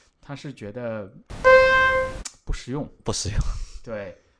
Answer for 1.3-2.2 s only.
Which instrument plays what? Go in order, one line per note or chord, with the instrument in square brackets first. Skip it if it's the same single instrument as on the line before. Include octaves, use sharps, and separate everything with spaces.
[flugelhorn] C5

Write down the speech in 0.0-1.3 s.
他是觉得